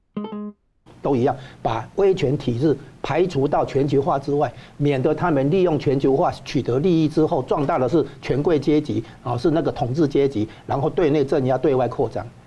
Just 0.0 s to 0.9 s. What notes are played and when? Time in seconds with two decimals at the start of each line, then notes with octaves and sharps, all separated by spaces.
0.17 G#3
0.24 A4
0.32 G#3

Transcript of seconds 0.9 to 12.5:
都一样，把威权体制排除到全球化之外，免得他们利用全球化取得利益之后，壮大的是权贵阶级啊，是那个统治阶级，然后对内镇压，对外扩张。